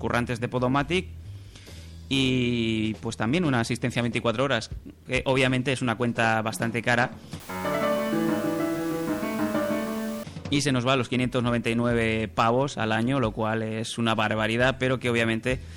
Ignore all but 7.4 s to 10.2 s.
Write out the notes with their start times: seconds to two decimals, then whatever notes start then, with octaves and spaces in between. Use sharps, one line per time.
7.49 F#2
7.64 D3 D5
7.74 E5
7.81 A3 D5
7.96 A3
8.12 E3
8.28 G#2
8.44 E3
8.59 E3 E5
8.76 E3
8.91 E3
9.07 G#2
9.22 A3
9.39 G#2
9.54 G#2 D5
9.70 A3
9.86 A3